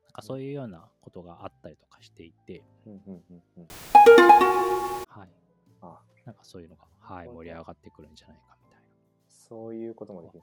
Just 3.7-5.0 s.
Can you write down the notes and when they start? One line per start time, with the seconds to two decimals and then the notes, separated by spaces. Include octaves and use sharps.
3.95 G#5
4.06 A#4
4.18 F4
4.29 G#5
4.41 F#4